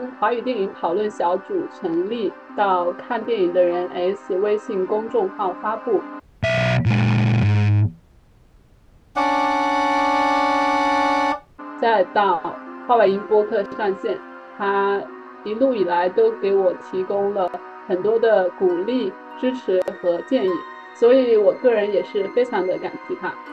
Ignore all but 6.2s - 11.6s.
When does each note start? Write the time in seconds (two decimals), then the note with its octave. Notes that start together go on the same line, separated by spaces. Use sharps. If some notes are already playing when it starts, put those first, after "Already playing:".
6.43 B1 E5
6.86 A#2 G#3
7.43 G#2
9.16 C#4 D4 D5 F#5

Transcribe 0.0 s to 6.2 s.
华语电影讨论小组成立到看电影的人 S 微信公众号发布，